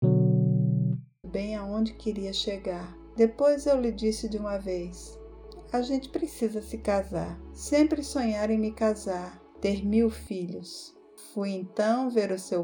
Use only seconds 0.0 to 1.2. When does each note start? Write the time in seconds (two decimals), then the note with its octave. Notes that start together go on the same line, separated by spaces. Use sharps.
0.02 B2 D3 F#3